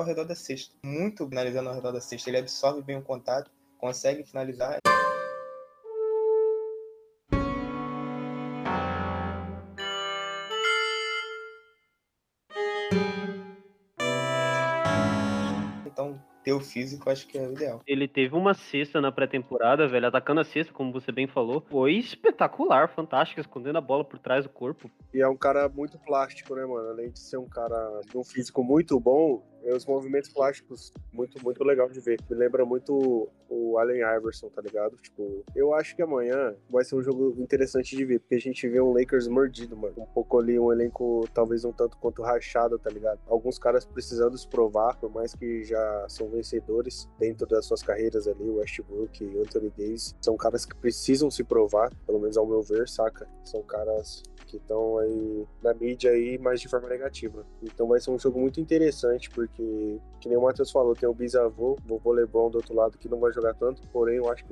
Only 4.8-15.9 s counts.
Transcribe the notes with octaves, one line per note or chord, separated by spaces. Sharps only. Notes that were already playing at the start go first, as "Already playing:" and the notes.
C5 D5
A4
D3 B3 C#4 D4
C2 F2 F#3 G3
E3 G3 A6 F#7
A4 F#7
F6 C7
G#4 D#5
G3 G#4
C3 B3 E4 D5
A1 G2 G#3 C#4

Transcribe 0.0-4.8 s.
ao redor da cesta. Muito finalizando ao redor da cesta. Ele absorve bem o contato, consegue finalizar,